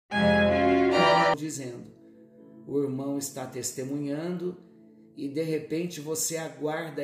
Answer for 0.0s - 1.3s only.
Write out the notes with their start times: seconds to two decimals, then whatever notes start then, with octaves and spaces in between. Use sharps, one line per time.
0.10 F2 C3 G#3 G#5
0.47 C#4 F4 F#4
0.91 E3 B4 D5 G5 A#5 F6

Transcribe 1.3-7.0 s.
dizendo. O irmão está testemunhando e de repente você aguarda